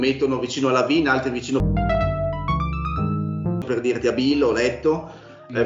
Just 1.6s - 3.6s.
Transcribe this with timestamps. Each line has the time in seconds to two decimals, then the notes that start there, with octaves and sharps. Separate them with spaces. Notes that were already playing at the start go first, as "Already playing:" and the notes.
Already playing: A1 G2 D#3 G3
1.77 F5
1.89 E5
2.01 G1 F#2 D3 E5
2.33 B5
2.48 C#2 C#3 E3 C#6
2.60 D6
2.73 E6
2.85 D#6
2.96 G2 D#3 G#3 E6
3.45 A2 F3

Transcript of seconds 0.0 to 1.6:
mettono vicino a Lavin, altri vicino